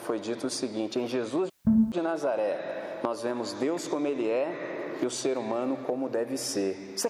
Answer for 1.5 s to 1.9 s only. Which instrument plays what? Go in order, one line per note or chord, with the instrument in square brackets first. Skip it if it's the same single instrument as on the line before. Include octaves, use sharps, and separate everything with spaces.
[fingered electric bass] A3